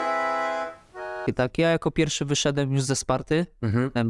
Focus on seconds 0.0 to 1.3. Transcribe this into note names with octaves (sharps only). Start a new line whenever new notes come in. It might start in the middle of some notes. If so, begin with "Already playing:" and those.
Already playing: C4 E4 G#4 B4 E5
F#4 A#4 D#5 G#5